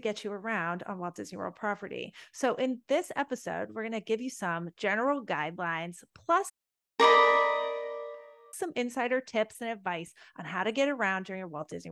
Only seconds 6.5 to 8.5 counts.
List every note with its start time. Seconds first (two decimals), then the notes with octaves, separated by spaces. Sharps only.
7.00 A#4 D5 D#5 B5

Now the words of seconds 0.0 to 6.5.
get you around on Walt Disney World property. So, in this episode, we're going to give you some general guidelines plus